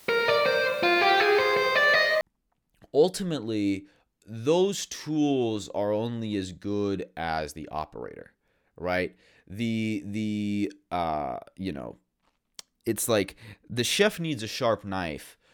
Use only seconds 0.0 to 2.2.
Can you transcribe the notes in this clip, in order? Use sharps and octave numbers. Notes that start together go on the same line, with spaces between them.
A#4
D5
C5
F4
G4
G#4
C5
C5
D5
D#5